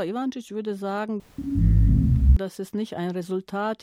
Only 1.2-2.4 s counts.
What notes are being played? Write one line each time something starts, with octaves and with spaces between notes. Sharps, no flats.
C#4
G#1 G#2 C3 E3
D2 B2 A3 C4
D1 B2
C2